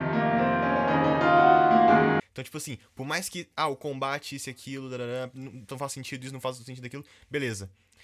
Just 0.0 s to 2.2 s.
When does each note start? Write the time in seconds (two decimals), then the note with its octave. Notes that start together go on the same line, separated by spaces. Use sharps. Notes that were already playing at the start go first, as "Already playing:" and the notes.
Already playing: F2 C3 D#3
0.13 A#3
0.38 C4
0.63 C#4
0.76 C#4
0.87 D#2 D#4
0.92 C#3
1.04 D#4
1.21 F4
1.38 F#4
1.71 A#3
1.88 F#2 D#3 G#3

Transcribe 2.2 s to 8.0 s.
Então, tipo assim, por mais que, ah, o combate, isso e aquilo, não faz sentido isso, não faz sentido aquilo, beleza.